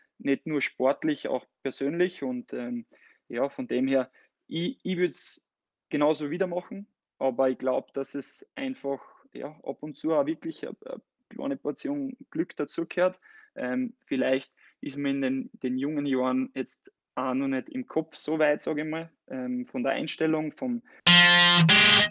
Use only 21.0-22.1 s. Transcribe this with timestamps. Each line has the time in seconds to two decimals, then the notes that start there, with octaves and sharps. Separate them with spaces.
21.07 F3
21.69 G#3 G4